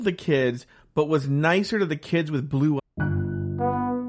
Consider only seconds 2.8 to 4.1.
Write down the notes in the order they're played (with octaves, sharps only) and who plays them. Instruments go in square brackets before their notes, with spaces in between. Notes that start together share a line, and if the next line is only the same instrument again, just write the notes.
[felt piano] G1 F#6
[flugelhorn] B3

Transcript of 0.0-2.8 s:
the kids, but was nicer to the kids with blue